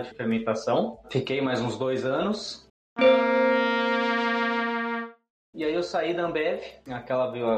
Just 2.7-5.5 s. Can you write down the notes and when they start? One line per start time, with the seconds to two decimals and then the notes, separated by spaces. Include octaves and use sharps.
2.99 A#3 C4 C5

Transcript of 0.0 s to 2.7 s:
de fermentação. Fiquei mais uns dois anos.